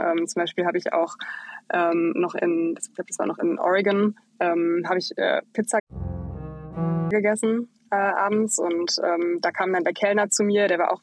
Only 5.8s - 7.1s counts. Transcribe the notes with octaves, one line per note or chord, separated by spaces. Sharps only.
C2 F2
D#3
E3 F#3